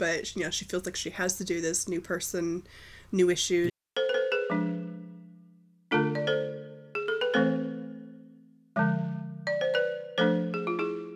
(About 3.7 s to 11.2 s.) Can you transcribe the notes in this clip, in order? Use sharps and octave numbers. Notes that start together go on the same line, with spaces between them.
A4 C5
B4
A4 C5
G#4 B4
F3 G#3 D4
D3 A3 D4 F4 A4
D5
A4 C5
G#4
A4
B4
E3 A3 C4 A4 C5
D3 F3 G#3
D5
C5
B4 D5
F3 A3 D4 A4 C5
G#4
F4
E4 G#4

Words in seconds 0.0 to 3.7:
But you know, she feels like she has to do this new person, new issues.